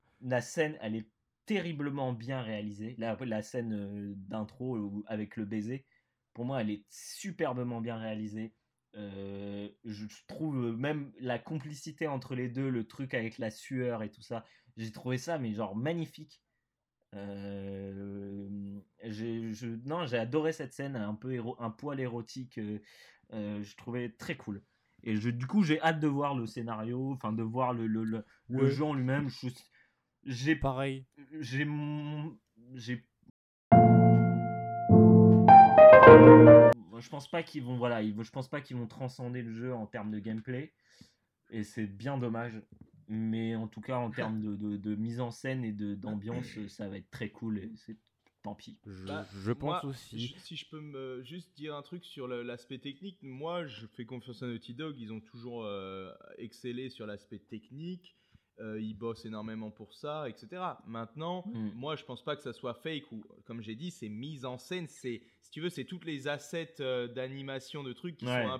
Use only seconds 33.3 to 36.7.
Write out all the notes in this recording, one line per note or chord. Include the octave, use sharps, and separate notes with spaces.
A#2 F3 A3 F5
A2 F3 A3
G5
D#5
C5
C5
A#2 A3 D#4 A#4
A#4
D5